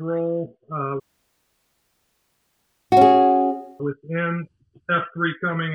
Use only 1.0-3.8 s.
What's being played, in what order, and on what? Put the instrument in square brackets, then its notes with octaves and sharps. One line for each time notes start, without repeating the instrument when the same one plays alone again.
[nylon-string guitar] F#4
C#4
G#4